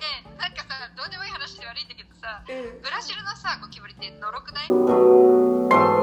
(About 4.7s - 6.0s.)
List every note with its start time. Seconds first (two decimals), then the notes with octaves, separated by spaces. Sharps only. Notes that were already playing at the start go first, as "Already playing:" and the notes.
Already playing: F#2 D#3 G3 B3
4.87 B2 F#3 A3
5.71 G#2 E3 A3 C6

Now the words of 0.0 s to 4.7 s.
えなんかさどうでもいい話で悪いんだけどさうブラジルのさゴキブリってのろくない？